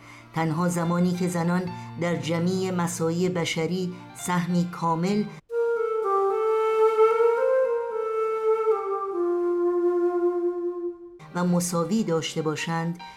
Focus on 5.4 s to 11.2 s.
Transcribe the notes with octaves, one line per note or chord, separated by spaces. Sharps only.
A#4
A4
G4
A4
A#4
C5
A#4
A4
G4
F4